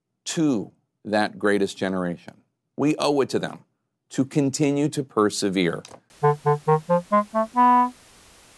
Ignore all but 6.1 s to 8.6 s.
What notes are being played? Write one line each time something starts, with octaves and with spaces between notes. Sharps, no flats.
D3
D3
D#3
F3
G#3
A3
B3